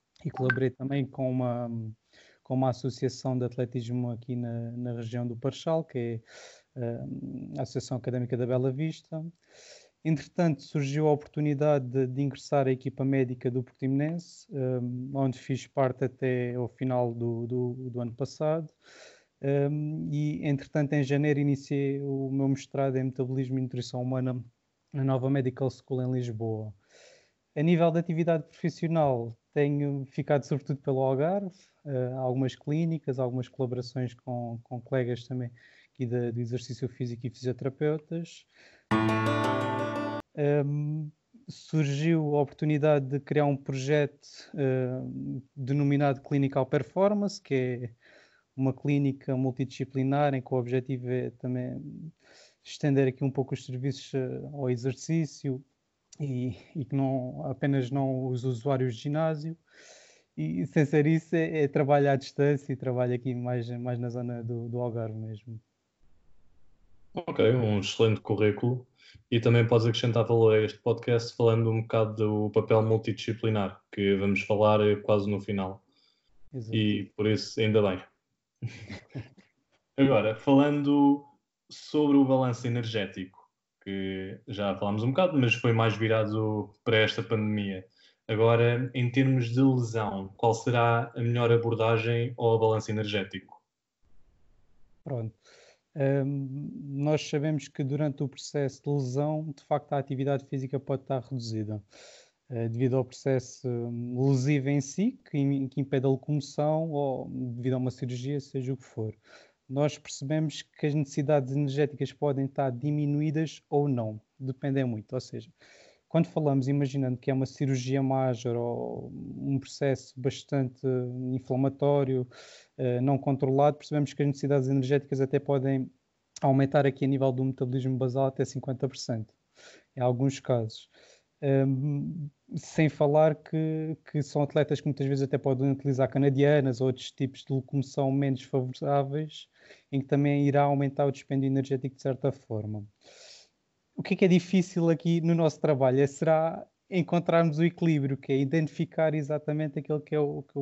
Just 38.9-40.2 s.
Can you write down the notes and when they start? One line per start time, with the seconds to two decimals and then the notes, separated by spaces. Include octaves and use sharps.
38.91 A2 A3
39.09 A3
39.26 D4
39.44 C3
39.61 A3
39.79 D4
39.96 D4